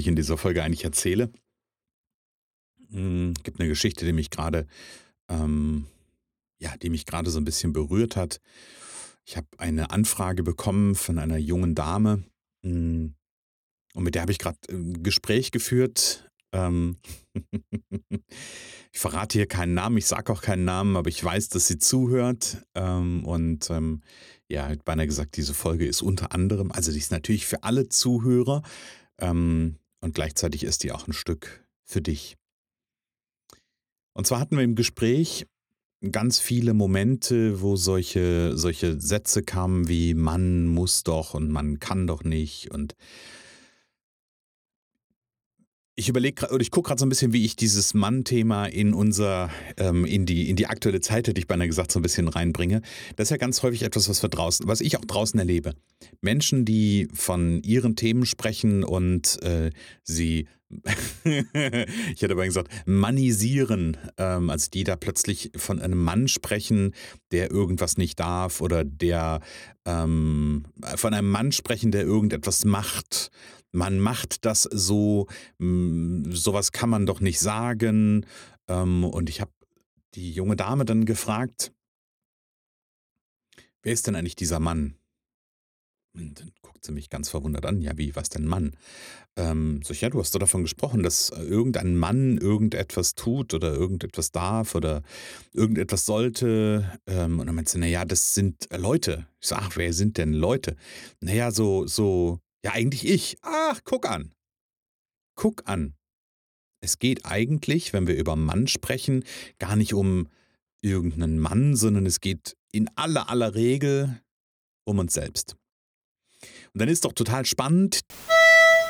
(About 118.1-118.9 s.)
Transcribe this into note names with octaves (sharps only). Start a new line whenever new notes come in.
E5